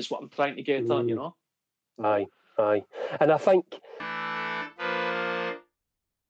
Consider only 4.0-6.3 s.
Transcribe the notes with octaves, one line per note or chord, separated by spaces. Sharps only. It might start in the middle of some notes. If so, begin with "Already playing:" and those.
Already playing: E3 A3 D4
A4
F3 A#3 D4 B4